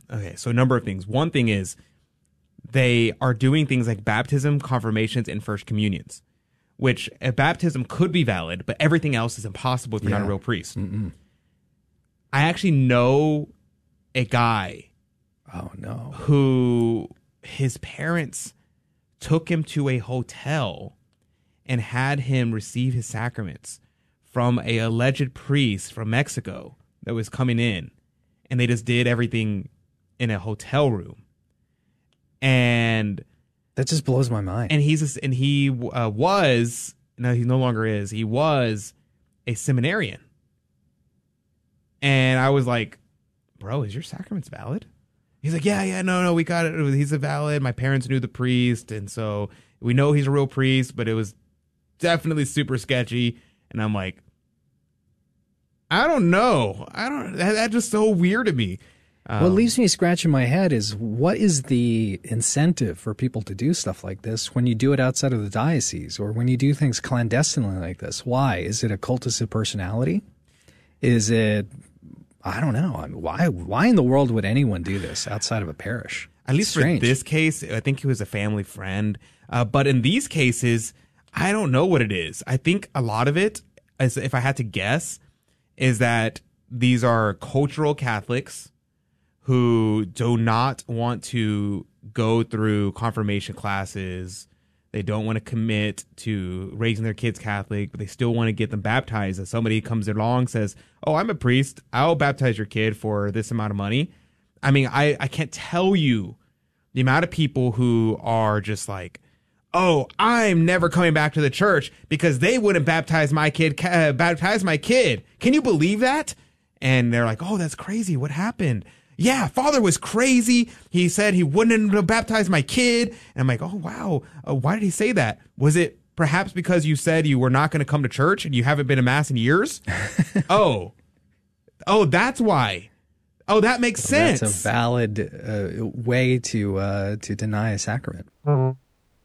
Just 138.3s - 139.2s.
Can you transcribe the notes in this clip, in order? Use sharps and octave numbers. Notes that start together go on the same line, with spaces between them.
D3
C3